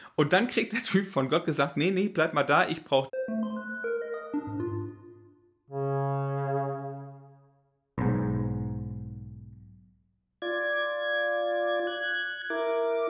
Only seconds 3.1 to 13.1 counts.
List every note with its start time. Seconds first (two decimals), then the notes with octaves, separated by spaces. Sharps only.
3.13 C5
3.28 A3
3.43 C6
3.56 F#6
3.70 F#6
3.84 A#4
4.02 D#5
4.14 D#6
4.34 D4
4.47 G#2
4.60 F4
5.70 C#3
7.98 B1 G#2
10.42 F4 D5 G#6
11.87 F#6 G#6
12.50 E4 A#4 D6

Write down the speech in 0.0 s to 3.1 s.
Und dann kriegt der Typ von Gott gesagt, nee, nee, bleib mal da, ich brauche